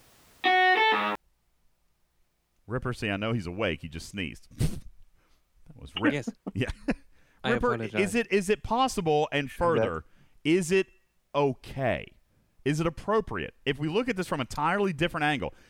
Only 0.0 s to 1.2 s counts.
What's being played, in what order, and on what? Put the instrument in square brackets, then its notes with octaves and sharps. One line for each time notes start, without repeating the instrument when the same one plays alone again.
[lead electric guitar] F#4
A4
G#2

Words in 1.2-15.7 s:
Ripper, see, I know he's awake. He just sneezed. that was Rip. Yes. Yeah. Ripper, is it is it possible and further, is it okay? Is it appropriate? If we look at this from an entirely different angle,